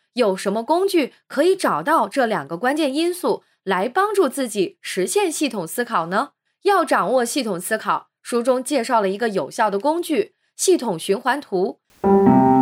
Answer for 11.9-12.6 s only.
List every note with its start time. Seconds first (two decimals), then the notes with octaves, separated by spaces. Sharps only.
12.04 G3
12.26 C3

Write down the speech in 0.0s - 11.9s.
有什么工具可以找到这两个关键因素，来帮助自己实现系统思考呢？要掌握系统思考，书中介绍了一个有效的工具——系统循环图。